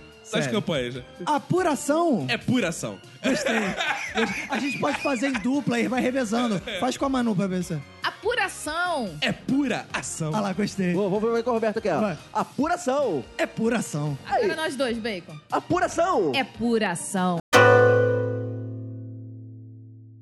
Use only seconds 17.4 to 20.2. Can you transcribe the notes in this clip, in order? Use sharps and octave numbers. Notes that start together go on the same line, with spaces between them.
A2 C4 F#4 B4 D5 D#5